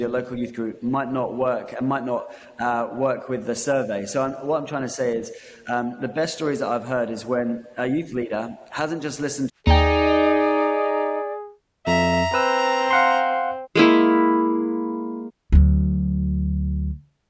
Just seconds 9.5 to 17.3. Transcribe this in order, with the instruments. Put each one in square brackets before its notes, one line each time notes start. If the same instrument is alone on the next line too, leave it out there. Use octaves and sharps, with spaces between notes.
[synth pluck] D#2 G5 [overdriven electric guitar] D#4 [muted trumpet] G#4 [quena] D5
[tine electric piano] F2 [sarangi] E5 [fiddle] A#5
[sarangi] C4 [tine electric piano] B4 E6
[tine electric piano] F5 F#5 C6
[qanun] G#3 A#3 E4
[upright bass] D2 F#3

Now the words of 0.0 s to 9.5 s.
your local youth group might not work and might not uh, work with the survey. So I'm, what I'm trying to say is um, the best stories that I've heard is when a youth leader hasn't just listened